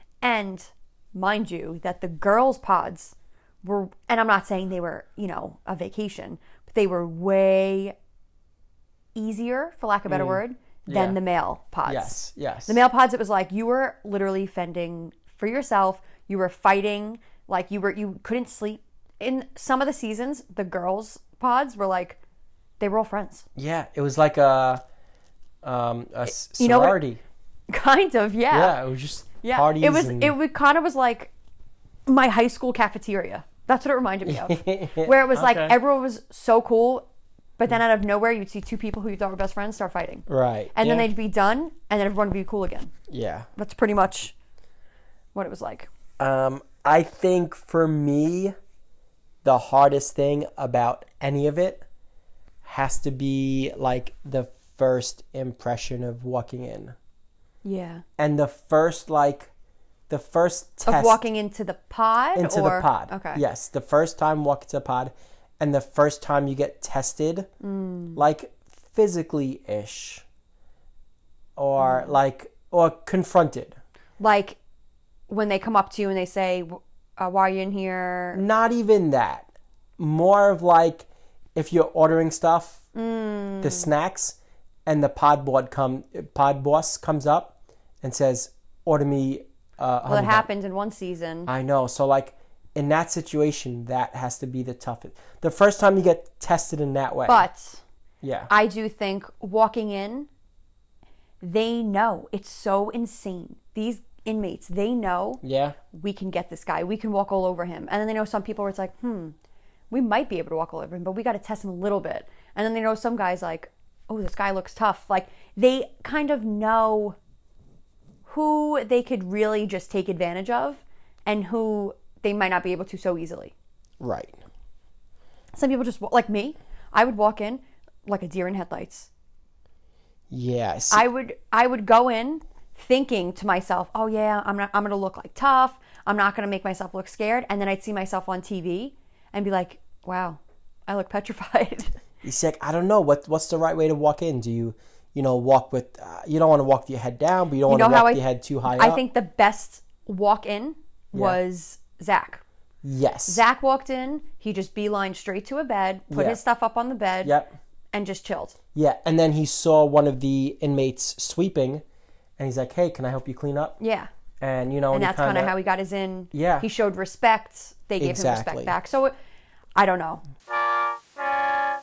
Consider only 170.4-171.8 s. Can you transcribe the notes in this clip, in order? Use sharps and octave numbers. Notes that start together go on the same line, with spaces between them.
F4 A#4 D5 G#5 A5 D6
C#4 F4 D5 G#5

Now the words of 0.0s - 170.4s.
and mind you that the girls' pods were, and I'm not saying they were, you know, a vacation, but they were way easier, for lack of a better word, than Mm. Yeah. the male pods. Yes, yes. The male pods, it was like you were literally fending for yourself. You were fighting, like you were you couldn't sleep. In some of the seasons, the girls pods were like they were all friends, Yeah, it was like a um a s- You know what- sorority. kind of. Yeah, yeah, it was just yeah. parties. it was and- it would kind of was like my high school cafeteria. That's what it reminded me of, where it was like everyone was so cool, but then out of nowhere you'd see two people who you thought were best friends start fighting, right, and then they'd be done, and then everyone would be cool again. yeah. That's pretty much what it was like. Um, I think for me, the hardest thing about any of it has to be like the first impression of walking in, Yeah. and the first like the first test of walking into the pod into or the pod. okay Yes, the first time walk into the pod, and the first time you get tested, Mm. like physically ish, or Mm. like or confronted. like when they come up to you and they say uh, why are you in here Not even that. More of like if you're ordering stuff, Mm. the snacks, and the pod board come pod boss comes up and says, "Order me." Uh, well it happened in one season I know. So like in that situation, that has to be the toughest. The first time you get tested in that way. but yeah. i do think walking in they know it's so insane these inmates. They know yeah. we can get this guy. We can walk all over him. And then they know some people where it's like hmm we might be able to walk all over him but we got to test him a little bit. And then they know some guys like oh this guy looks tough. Like they kind of know who they could really just take advantage of and who they might not be able to so easily. Right. some people just like me i would walk in like a deer in headlights. Yes. I would I would go in thinking to myself, "Oh yeah, I'm not I'm going to look like tough. I'm not going to make myself look scared." And then I'd see myself on TV and be like, "Wow, I look petrified." He's like, I don't know what what's the right way to walk in. Do you, you know, walk with? Uh, you don't want to walk your head down, but you don't you want to walk I your head too high I up. think the best walk in was Zach. yes. Zach walked in, he just beelined straight to a bed, put Yeah. his stuff up on the bed, Yep. and just chilled. Yeah, and then he saw one of the inmates sweeping, and he's like, "Hey, can I help you clean up?" Yeah. And you know, and that's kind of how he got his in. Yeah. he showed respect. They gave him respect back. So I don't know.